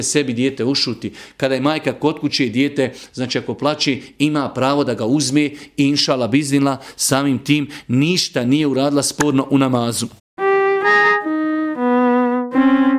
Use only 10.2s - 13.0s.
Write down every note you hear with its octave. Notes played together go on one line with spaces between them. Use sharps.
G4
G#4 A#5
D#4
B3
C4 C#4